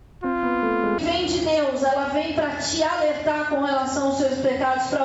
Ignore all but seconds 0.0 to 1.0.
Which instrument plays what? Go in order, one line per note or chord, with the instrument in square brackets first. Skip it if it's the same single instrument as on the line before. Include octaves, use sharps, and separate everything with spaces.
[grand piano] C4 [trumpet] F4
[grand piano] B3
A3
G#3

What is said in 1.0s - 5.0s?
vem de Deus, ela vem para te alertar com relação aos seus pecados, para